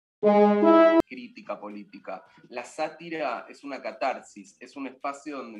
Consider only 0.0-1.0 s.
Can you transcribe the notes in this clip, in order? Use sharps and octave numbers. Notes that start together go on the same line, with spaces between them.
G#3
E4